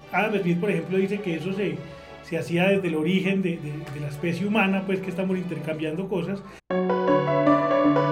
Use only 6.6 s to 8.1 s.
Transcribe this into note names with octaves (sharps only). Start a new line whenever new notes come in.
F#3 C#5
B4
D3 C#5
E5
D4 D5
C#5
D3
B4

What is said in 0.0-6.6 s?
Adam Smith, por ejemplo, dice que eso se, se hacía desde el origen de, de, la especie humana, pues que estamos intercambiando cosas,